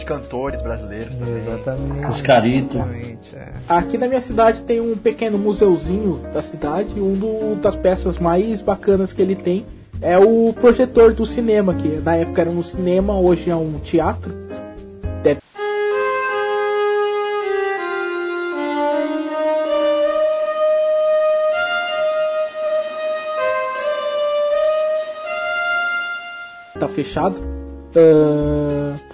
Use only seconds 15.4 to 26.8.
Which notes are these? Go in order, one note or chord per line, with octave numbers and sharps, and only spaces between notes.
G#4
C5
G#4
G4
F4
D4
D#4
D#4
D5
D#5
D#5
F5
D#5
D#5
C5
D5
D#5
D#5
F5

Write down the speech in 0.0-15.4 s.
cantores brasileiros também. Exatamente. Os Carito. Exatamente, é. Aqui na minha cidade tem um pequeno museuzinho da cidade. Um do- das peças mais bacanas que ele tem é o projetor do cinema, que na época era um cinema, hoje é um teatro. Deve